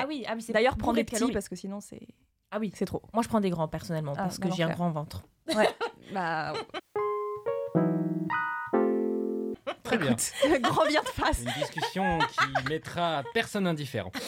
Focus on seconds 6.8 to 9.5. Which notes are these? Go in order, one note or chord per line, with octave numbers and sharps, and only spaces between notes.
G#4 C6
A#4 C#5
E3 F#3 D#4 E4
A#5 B5 D#6 F#6
A3 C4 F4 G4 A4